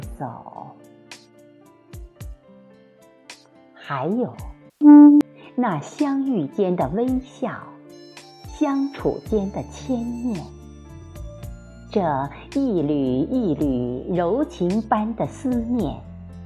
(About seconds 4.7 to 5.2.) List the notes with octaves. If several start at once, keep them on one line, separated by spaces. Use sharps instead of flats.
D4